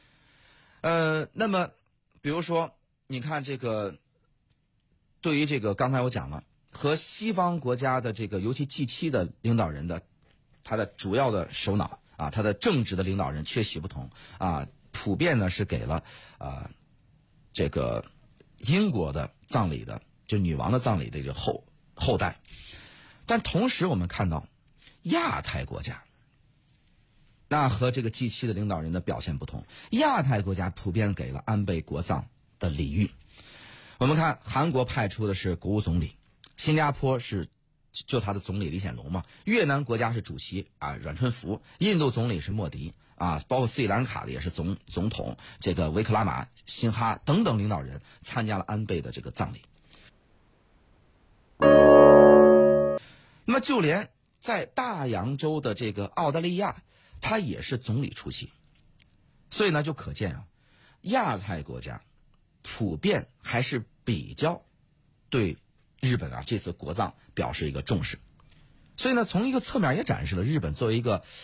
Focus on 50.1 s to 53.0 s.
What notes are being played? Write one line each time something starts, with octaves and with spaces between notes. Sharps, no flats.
D2 C#5 D#5